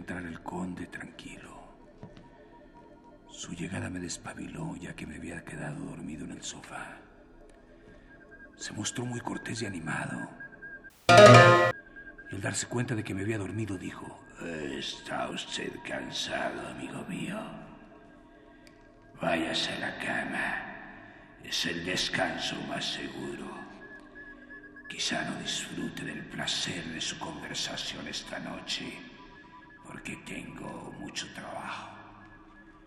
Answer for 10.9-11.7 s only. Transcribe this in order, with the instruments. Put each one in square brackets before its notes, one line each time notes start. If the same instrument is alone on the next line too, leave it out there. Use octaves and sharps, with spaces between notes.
[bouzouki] F3
G#3
B2
F3